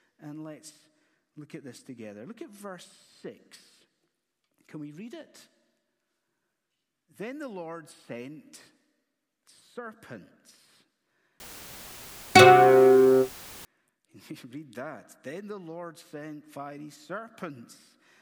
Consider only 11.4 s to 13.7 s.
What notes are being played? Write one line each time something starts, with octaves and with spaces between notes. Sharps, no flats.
C3 F#4